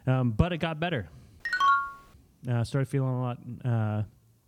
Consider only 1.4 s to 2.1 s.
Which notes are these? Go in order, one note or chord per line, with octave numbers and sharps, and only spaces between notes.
A#6
F#6
C#6
F6